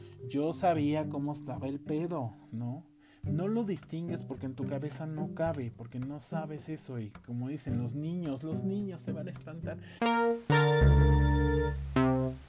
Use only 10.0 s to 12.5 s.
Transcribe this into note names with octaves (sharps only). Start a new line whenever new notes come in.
A#3 A#4
D3 A#4 A6
C#2
C3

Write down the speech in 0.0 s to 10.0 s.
yo sabía cómo estaba el pedo, ¿no? No lo distingues porque en tu cabeza no cabe, porque no sabes eso y como dicen los niños, los niños se van a espantar.